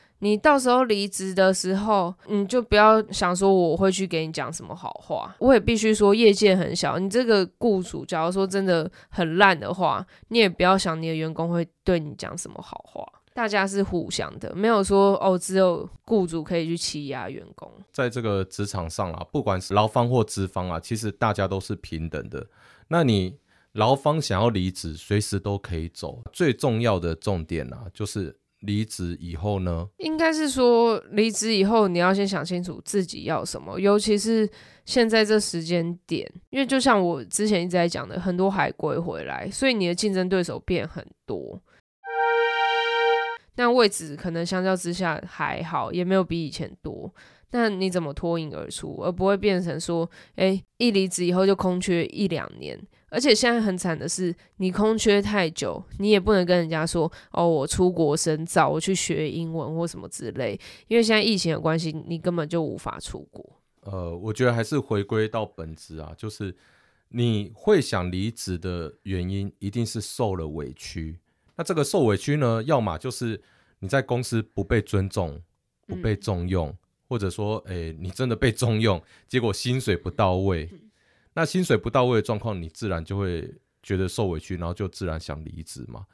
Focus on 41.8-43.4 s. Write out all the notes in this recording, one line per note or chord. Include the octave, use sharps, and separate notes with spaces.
A#4 G5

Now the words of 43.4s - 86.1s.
那位置可能相较之下还好，也没有比以前多。那你怎么脱颖而出，而不会变成说，哎，一离职以后就空缺一两年？而且现在很惨的是，你空缺太久，你也不能跟人家说，哦，我出国深造，我去学英文或什么之类，因为现在疫情的关系，你根本就无法出国。呃，我觉得还是回归到本质啊，就是你会想离职的原因，一定是受了委屈。那这个受委屈呢，要么就是你在公司不被尊重、不被重用。嗯或者说，哎、欸，你真的被重用，结果薪水不到位，那薪水不到位的状况，你自然就会觉得受委屈，然后就自然想离职嘛。